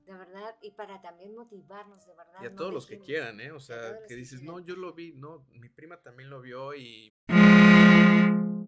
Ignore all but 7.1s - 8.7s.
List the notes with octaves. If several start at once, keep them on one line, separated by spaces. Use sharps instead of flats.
F3 G#3